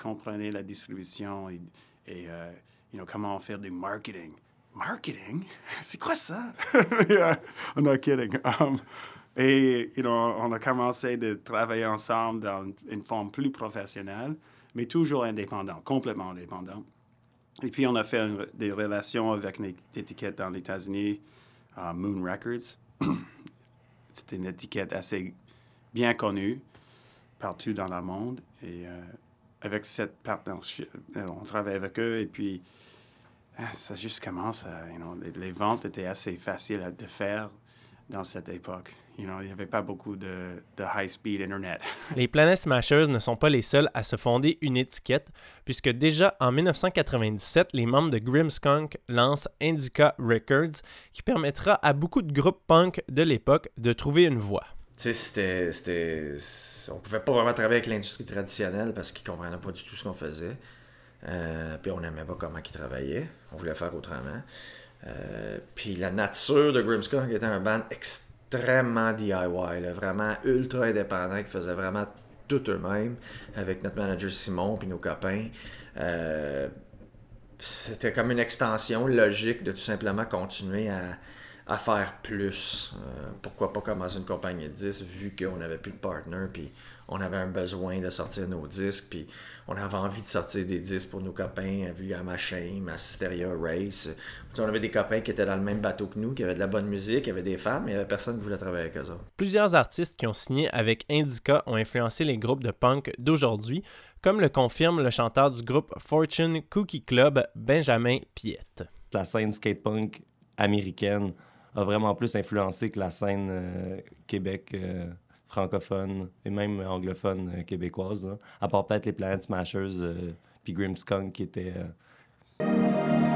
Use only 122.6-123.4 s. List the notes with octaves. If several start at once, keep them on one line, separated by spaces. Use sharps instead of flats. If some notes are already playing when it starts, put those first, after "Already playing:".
Already playing: F2 D#3 G3 A#3 D#5
F5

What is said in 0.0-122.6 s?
comprenait la distribution et, et, you know, comment faire du marketing. Marketing? C'est quoi ça? yeah, I'm not kidding. Um, et you know, on a commencé de travailler ensemble dans une- forme plus professionnelle, mais toujours indépendant, complètement indépendant. Et puis, on a fait des relations avec une étiquette dans les États-Unis, euh, Moon Records. C'était une étiquette assez bien connue partout dans le monde. Et euh, avec cette euh, on travaille avec eux et puis ça juste commence à, you know, les, les ventes étaient assez faciles à de faire dans cette époque. You know, il n'y avait pas beaucoup de, de high-speed Internet. Les Planet Smashers ne sont pas les seuls à se fonder une étiquette, puisque déjà en 1997, les membres de Grimmskunk lancent Indica Records, qui permettra à beaucoup de groupes punk de l'époque de trouver une voie. Tu sais, c'était, c'était. c'est- On pouvait pas vraiment travailler avec l'industrie traditionnelle parce qu'ils comprenaient pas du tout ce qu'on faisait. Euh, puis on n'aimait pas comment ils travaillaient. On voulait faire autrement. Euh, puis la nature de Grimmskunk était un band extrêmement DIY, vraiment ultra indépendant, qui faisait vraiment tout eux-mêmes, avec notre manager Simon puis nos copains. Euh, c'était comme une extension logique de tout simplement continuer à, faire plus. Pourquoi pas commencer une compagnie de disques vu qu'on n'avait plus de partner, puis on avait un besoin de sortir nos disques, puis on avait envie de sortir des disques pour nos copains, à Vulgar Machine, à Hysteria Race. On avait des copains qui étaient dans le même bateau que nous, qui avaient de la bonne musique, qui avaient des fans, mais il n'y avait personne qui voulait travailler avec eux autres. Plusieurs artistes qui ont signé avec Indica ont influencé les groupes de punk d'aujourd'hui, comme le confirme le chanteur du groupe Fortune Cookie Club, Benjamin Piette. la scène skatepunk américaine a vraiment plus influencé que la scène euh, Québec euh, francophone et même anglophone euh, québécoise. À part peut-être les Planet Smashers euh, puis Grimmskunk qui étaient, euh,